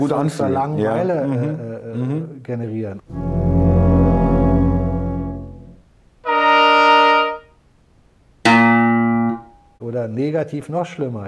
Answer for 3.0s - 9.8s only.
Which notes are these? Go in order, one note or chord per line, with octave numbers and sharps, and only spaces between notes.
F1 F2 E3 C#4
D4 A#4 D#5 A#5
A#2